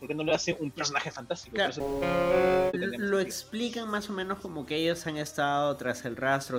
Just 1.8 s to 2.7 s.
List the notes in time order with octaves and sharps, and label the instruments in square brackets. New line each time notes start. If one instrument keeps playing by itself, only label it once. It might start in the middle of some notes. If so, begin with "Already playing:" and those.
Already playing: [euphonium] C#3
[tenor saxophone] F3
F#3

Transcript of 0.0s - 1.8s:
¿Por qué no lo hace un personaje fantástico?